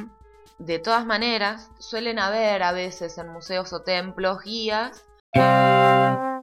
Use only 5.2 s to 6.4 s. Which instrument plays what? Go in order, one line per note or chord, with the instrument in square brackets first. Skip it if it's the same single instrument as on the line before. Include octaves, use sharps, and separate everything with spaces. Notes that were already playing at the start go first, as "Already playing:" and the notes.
[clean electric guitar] C3 G3 [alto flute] C4 [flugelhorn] F5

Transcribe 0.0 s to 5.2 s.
De todas maneras, suelen haber a veces en museos o templos guías,